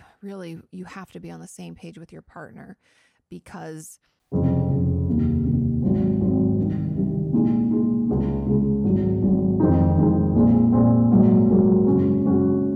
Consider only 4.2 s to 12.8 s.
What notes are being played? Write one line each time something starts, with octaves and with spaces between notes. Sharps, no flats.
F1 F2 C#3
F1 F2 C#3
F1 D#2 D#3
F1 D#2 D#3
G#1 G#2 F#3 C4
G#1 G#2 F#3 C4
C2 C3 D#3
C2 C3 D#3
A#2 G#3 D#4
A#2 G#3 D#4
C#2 C#3 G#3
C#2 C#3 G#3
G#1 G#2 F#3
G#1 G#2 F#3
F2 D#3 G#3 C4 D#4
F2 D#3 G#3 C4 D#4
A#1 A#2 G#3 C4
A#1 A#2 G#3 C4
A#1 G#2 F#3 A#3
A#1 G#2 F#3 A#3
F#2 C#3 G#3 C#4 F#4
F#2 C#3 G#3 C#4 F#4